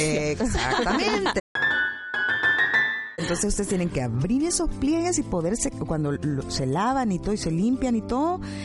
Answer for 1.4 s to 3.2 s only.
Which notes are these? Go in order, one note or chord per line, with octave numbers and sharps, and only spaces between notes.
G#6
A6
F#6 G#6
F#6 G#6
G6 A6
G6 A6
G#6 A#6
A6 B6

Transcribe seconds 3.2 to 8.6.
Entonces ustedes tienen que abrir esos pliegues y poderse, cuando se lavan y todo y se limpian y todo,